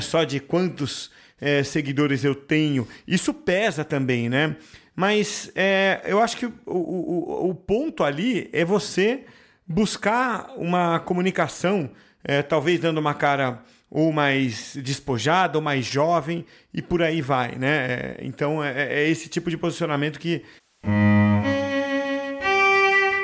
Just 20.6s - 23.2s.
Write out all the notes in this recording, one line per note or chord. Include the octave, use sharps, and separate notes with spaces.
G#2
C#4
G4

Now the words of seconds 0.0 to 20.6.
Só de quantos é, seguidores eu tenho. Isso pesa também, né? Mas é, eu acho que o, o, o, ponto ali é você buscar uma comunicação, é, talvez dando uma cara ou mais despojada, ou mais jovem, e por aí vai, né? É, então é, é, esse tipo de posicionamento que,